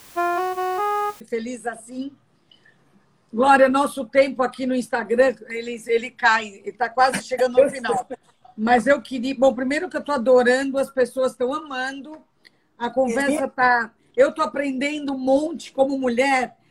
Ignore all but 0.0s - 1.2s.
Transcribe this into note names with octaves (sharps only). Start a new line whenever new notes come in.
F4
F#4
F#4
G#4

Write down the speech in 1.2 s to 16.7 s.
e feliz assim. Glória, nosso tempo aqui no Instagram, ele, ele cai, está quase chegando ao final. Mas eu queria. Bom, primeiro que eu estou adorando, as pessoas estão amando, a conversa está. Eu estou aprendendo um monte como mulher,